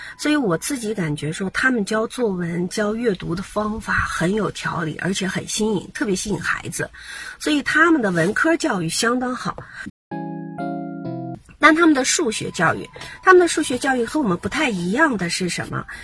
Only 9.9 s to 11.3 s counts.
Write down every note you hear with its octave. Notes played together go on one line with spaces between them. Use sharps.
E3 G3 C#4 E4 G#5
E3 G3 C#4 E4 F5
C3 F3 C4 E4